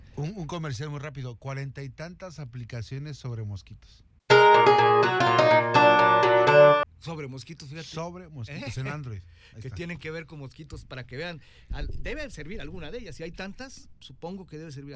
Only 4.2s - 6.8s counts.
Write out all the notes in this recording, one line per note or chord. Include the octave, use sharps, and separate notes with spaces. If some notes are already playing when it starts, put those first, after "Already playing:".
G#3 A#4
A#2
G#4
A#2
F#3 F#4
F4
A#2
D#4
A#2
F#3 D4
A#2
F#3
D3 D4